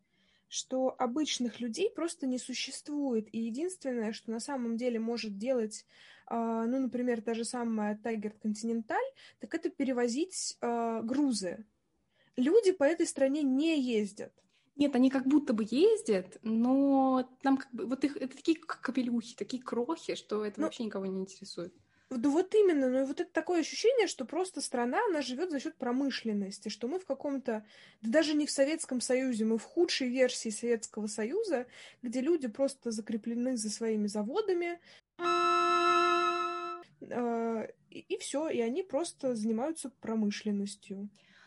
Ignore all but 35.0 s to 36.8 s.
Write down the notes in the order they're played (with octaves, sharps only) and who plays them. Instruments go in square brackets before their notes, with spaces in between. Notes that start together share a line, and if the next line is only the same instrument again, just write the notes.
[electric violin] F4 E6